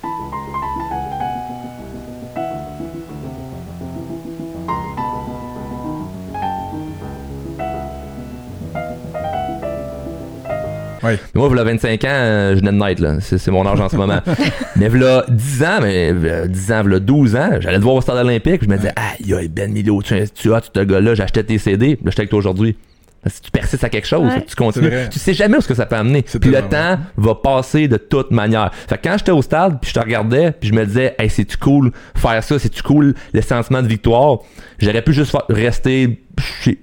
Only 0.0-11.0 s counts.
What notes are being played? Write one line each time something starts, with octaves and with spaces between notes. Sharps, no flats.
E3 A5 B5
C#2
C#2 A#5 C6
C#2
C6
C#2 A5 B5
E3 A5
C#2 F#5 G#5
C#2
G5
B2 F#5 G#5
B2
B2
B2
C2
B2
B2
B2
E3 E5 F#5
D2
D2
E3
E3
D2
C3
C3
F2
F2
C3
E3
E3
E3
E3
F2
C#2 A#5 C6
C#2
B2 A5 B5
C#2
B2
B2
C#2
B2
D#3
F#2
F#2
F#1
G#5
F#2 G5 A5
F#1
D#3
F#1
C#2
C#2
C#3
E3
C#2 E5 F#5
C#2
C#2
C#2
B2
B2
F#1
E2
E2 D#5 F5
B2
E2
F#1 D#5 F5
G5
C#2 E5 F#5
E3
C#2 D5 E5
C3
C#2
E3
C3
C3
E5
G#1 D#5 F5
G#1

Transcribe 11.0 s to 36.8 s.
Ouais. Mais moi, v'là 25 ans, euh, je venais de naître, là. C'est, c'est mon âge en ce moment. mais v'là 10 ans, mais v'là 10 ans, v'là 12 ans, j'allais te voir au stade olympique, je me disais, aïe, aïe, Ben Milo, tu, tu as, ce gars-là, j'achetais tes CD, là, j'étais avec toi aujourd'hui. Si tu persistes à quelque chose, Ouais. tu continues. Tu sais jamais où ce que ça peut amener. Puis le temps va passer de toute manière. Fait que quand j'étais au stade, puis je te regardais, puis je me disais, hey, c'est-tu cool faire ça, c'est-tu cool le sentiment de victoire? J'aurais pu juste rester,